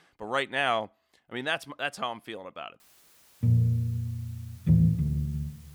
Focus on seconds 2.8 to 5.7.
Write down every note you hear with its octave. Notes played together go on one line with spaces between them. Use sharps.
F2 A#2
A#1 D#2 A2 E3
D2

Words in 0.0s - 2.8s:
But right now, I mean that's that's how I'm feeling about it.